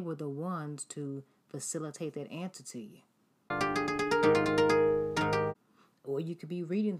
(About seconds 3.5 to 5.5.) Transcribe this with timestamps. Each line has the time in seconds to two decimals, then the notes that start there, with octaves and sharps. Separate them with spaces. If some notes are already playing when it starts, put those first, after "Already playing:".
Already playing: G2 D3 D4 F4
3.61 G4
3.76 G#4
3.88 G#4
3.99 G#4
4.11 A#4
4.23 G#2 D#3 G4
4.35 F4
4.46 F4
4.58 A#4
4.69 G#4
5.16 G#2 D#3 A#4
5.33 G4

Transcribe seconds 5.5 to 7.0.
Or you could be reading